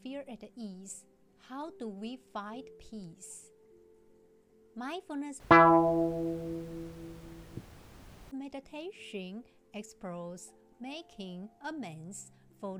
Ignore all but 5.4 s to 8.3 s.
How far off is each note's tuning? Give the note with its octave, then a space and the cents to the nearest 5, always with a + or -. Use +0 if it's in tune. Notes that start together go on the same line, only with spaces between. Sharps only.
E3 +0 E4 +20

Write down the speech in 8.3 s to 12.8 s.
meditation explores making amends for